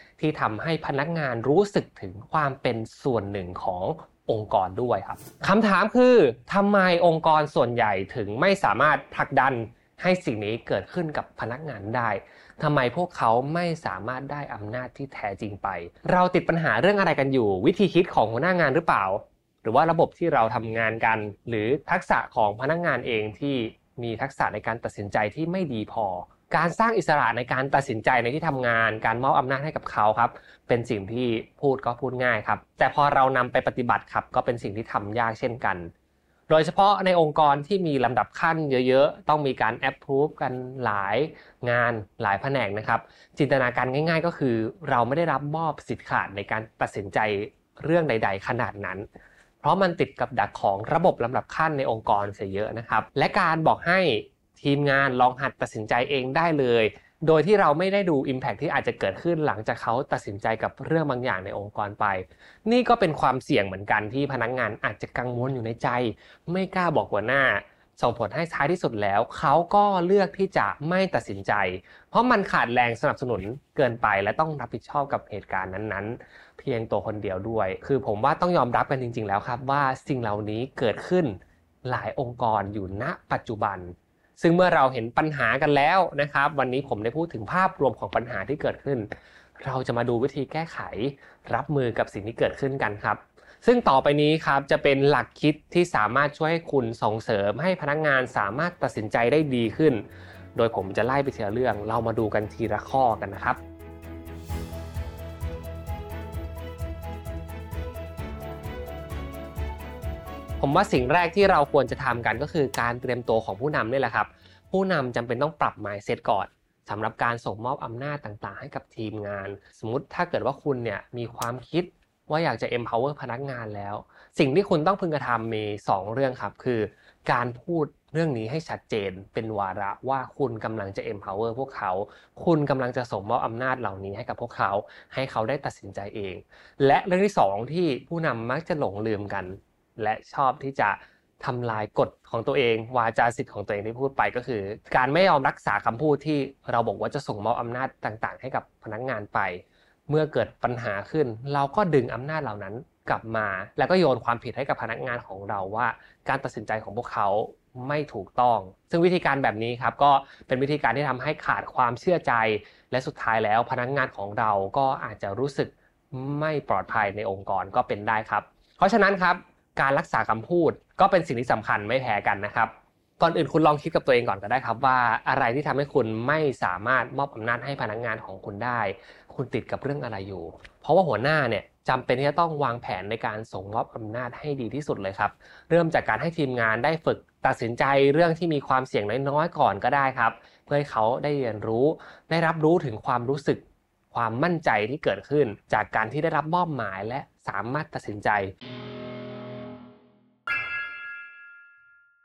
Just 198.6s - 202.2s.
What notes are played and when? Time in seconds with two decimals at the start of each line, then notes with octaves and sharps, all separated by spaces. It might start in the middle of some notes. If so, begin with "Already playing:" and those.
198.62 B2 G#3
200.47 F6 G#6 C7 D7 E7